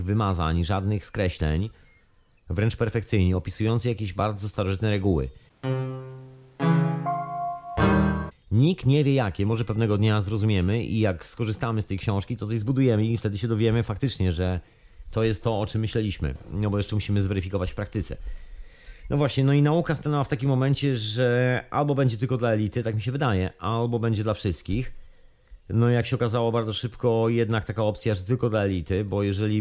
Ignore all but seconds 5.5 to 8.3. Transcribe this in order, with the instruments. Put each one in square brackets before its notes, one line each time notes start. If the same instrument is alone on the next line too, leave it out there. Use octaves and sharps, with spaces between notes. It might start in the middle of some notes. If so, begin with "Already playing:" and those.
[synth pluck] C3
C#3 E3
[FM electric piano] F5 C6 C#6
[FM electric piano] D#2 C#6 G6 [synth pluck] A2 D#3 G3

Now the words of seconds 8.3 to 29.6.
Nikt nie wie jakie, może pewnego dnia zrozumiemy i jak skorzystamy z tej książki, to coś zbudujemy i wtedy się dowiemy faktycznie, że to jest to, o czym myśleliśmy. No bo jeszcze musimy zweryfikować w praktyce. No właśnie, no i nauka stanęła w takim momencie, że albo będzie tylko dla elity, tak mi się wydaje, albo będzie dla wszystkich. No jak się okazało bardzo szybko, jednak taka opcja, że tylko dla elity, bo jeżeli